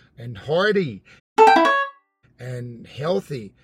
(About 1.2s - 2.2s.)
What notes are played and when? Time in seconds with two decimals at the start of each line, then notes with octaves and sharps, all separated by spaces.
1.38 A4
1.47 G5
1.56 E4
1.65 C#5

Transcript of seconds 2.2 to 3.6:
and healthy.